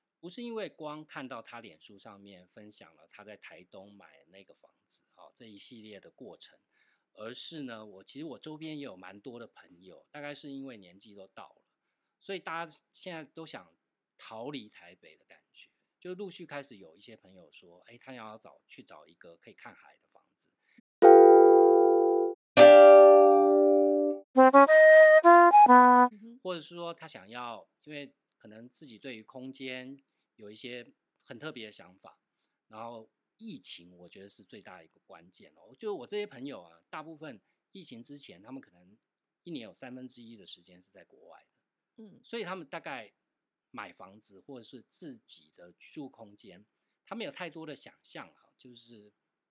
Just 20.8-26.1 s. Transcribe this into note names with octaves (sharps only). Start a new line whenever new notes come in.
F4 G4 A4 B4 F5 G5
D4 G4 F5
C4
C#4
D#5
F4
G#5
B3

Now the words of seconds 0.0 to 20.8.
不是因为光看到他脸书上面分享了他在台东买那个房子，哦，这一系列的过程，而是呢，我其实我周边也有蛮多的朋友，大概是因为年纪都到了，所以大家现在都想逃离台北的感觉，就陆续开始有一些朋友说，哎，他想要找去找一个可以看海的房子，